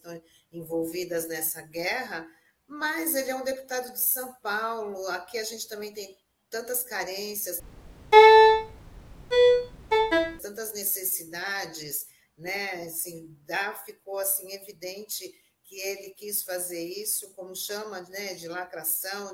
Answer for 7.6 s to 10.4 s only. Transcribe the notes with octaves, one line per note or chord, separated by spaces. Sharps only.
A4
B4
A4
E4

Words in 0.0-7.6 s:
estão envolvidas nessa guerra, mas ele é um deputado de São Paulo, aqui a gente também tem tantas carências,